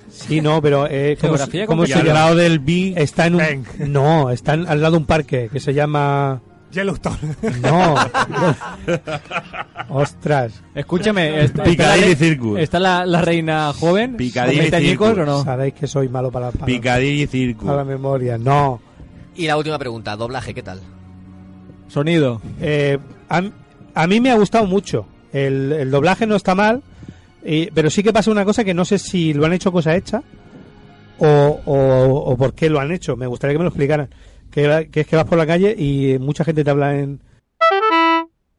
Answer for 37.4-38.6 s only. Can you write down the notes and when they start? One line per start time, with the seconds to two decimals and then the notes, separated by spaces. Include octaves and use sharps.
37.62 E5
37.71 G4
37.81 A4
37.91 E4